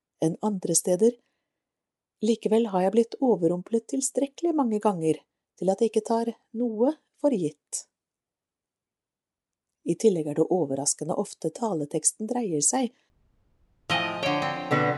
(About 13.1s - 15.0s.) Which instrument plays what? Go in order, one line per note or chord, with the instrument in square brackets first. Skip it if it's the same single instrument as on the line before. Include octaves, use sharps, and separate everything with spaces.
[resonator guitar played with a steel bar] A2 G#5 [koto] F3 D#5
[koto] D3 G5 [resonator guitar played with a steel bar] C#5
[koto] C4
[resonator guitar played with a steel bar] B2 D3 B3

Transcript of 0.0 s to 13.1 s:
enn andre steder. Likevel har jeg blitt overrumplet tilstrekkelig mange ganger til at jeg ikke tar noe for gitt. I tillegg er det overraskende ofte taleteksten dreier seg